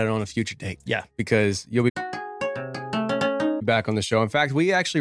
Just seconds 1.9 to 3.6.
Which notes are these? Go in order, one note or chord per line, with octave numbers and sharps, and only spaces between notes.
F#4
G#4
C#5
C3
G#4
A3
C#4
C#4
D#4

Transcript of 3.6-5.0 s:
back on the show. In fact, we actually